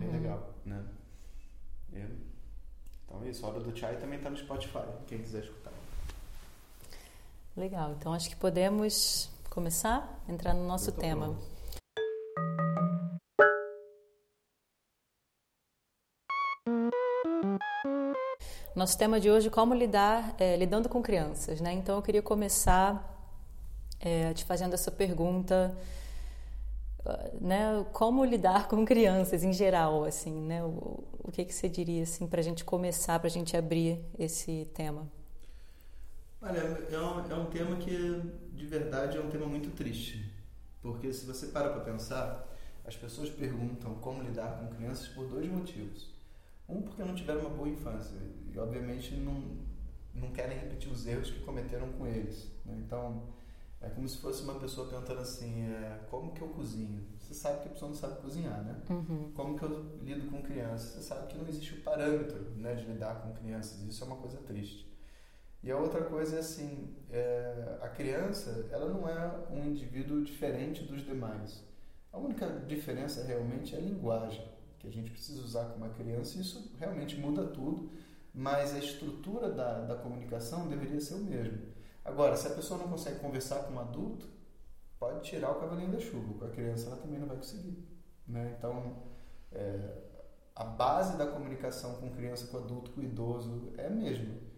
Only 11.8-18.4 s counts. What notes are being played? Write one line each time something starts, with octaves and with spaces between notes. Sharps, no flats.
A4
E3
E3
F3
G#4 D5 E6 F#6 G#6
C#6
A#3
B4
E4
G3
G#5
C#4
C5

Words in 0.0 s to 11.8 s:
bem legal, né? É. Então é isso, a hora do Chai também está no Spotify, quem quiser escutar. Legal, então acho que podemos começar a entrar no nosso tema. Pronto.